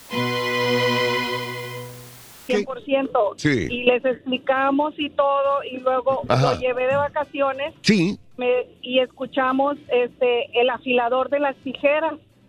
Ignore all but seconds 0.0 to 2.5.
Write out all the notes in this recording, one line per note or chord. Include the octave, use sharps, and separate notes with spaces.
B2 B4 C6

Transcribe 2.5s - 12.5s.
100%. Sí. Y les explicamos y todo, y luego Ajá. lo llevé de vacaciones Sí, me- y escuchamos este el afilador de las tijeras,